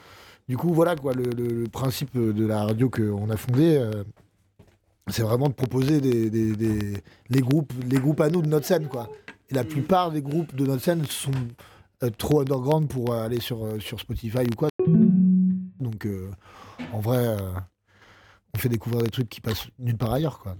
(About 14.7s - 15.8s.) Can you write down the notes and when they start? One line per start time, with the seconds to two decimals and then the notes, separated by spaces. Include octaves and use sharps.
14.79 F#4
14.87 E3
14.94 A3
15.02 F#3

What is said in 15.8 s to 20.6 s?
Donc euh, en vrai, euh, on fait découvrir des trucs qui passent nulle part ailleurs quoi.